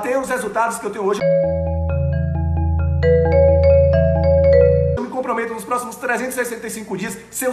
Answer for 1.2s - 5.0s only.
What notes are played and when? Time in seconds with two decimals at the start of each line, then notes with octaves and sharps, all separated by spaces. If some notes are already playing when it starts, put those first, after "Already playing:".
1.21 E3 C#5
1.44 E2
1.67 E2
1.90 C#3
2.13 E3
2.34 E2
2.57 E2
2.80 C#3
3.03 E3 B4
3.25 E2
3.32 C#5
3.48 E2
3.63 C#5
3.70 C#3
3.93 E3 E5
4.16 E2
4.24 C#5
4.38 E2
4.44 C#5
4.53 B4
4.61 C#3